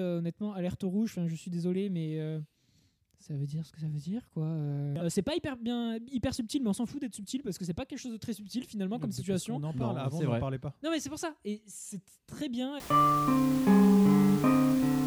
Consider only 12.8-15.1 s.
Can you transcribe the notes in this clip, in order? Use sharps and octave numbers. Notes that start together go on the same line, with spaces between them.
D3 D5
C4
G3 G#4
D3
C4 D#5
D3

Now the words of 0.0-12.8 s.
euh, honnêtement, alerte rouge. Enfin, je suis désolé, mais euh, ça veut dire ce que ça veut dire, quoi. Euh, euh, c'est pas hyper bien, hyper subtil, mais on s'en fout d'être subtil parce que c'est pas quelque chose de très subtil finalement comme situation. qu'on en parle. Non, Avant, on n'en vrai. parlait pas. Non, mais c'est pour ça. Et c'est très bien.